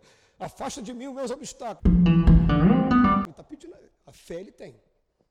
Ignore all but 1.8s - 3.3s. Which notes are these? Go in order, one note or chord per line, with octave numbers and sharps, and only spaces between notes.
F3
E3
E3
D3
C4
B3
G3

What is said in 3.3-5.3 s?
Ele está pedindo. A fé ele tem.